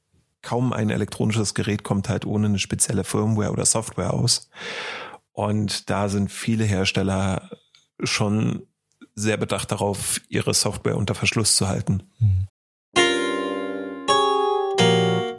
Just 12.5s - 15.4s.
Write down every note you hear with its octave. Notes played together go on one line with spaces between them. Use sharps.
G2 C#4 F4 A#4
G4 G#4 C#5
A#2 F3 A#3 F#4 C#5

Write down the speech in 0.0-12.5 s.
kaum ein elektronisches Gerät kommt halt ohne eine spezielle Firmware oder Software aus. Und da sind viele Hersteller schon sehr bedacht darauf, ihre Software unter Verschluss zu halten.